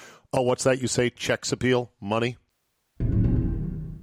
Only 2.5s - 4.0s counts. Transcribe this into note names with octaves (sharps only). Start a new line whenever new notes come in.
A2
F#3
A2
D#3